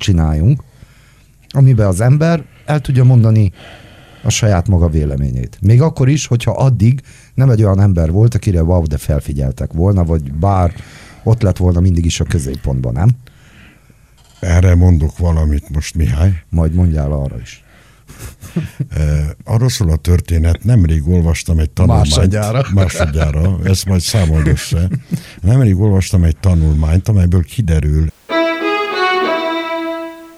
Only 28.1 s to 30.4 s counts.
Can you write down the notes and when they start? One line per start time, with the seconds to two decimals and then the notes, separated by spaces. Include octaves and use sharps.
28.31 E4
28.63 G#4
28.93 F#4
29.25 E4